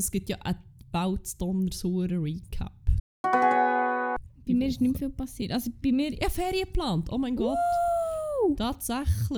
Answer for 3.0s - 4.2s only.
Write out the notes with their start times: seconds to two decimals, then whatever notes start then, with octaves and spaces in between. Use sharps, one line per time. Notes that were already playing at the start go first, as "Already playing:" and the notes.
3.24 F#4
3.33 B3
3.42 G#4
3.51 C#5